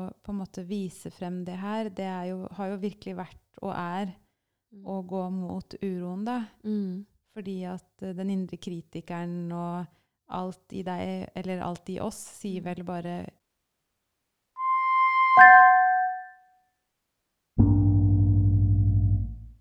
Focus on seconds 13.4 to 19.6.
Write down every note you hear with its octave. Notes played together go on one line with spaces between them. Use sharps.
C6
F#5 G6 A6
A1 G2 A#3 D4